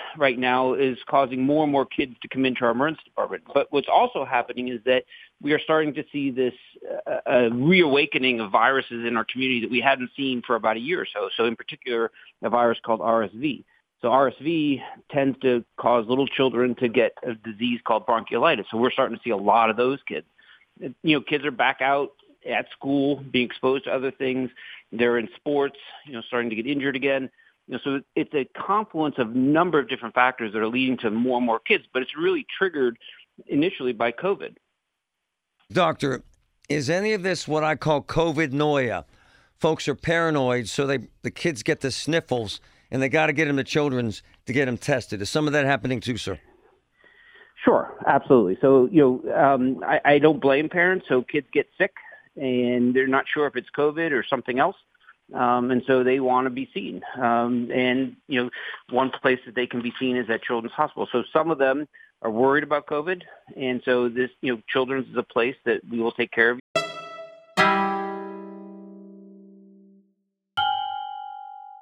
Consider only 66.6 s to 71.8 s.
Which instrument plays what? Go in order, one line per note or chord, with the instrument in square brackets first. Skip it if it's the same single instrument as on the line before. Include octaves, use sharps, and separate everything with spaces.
[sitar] E5
[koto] G3 E4 G4 G#4 D#5
[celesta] G5 G#5 F6 F#7 G7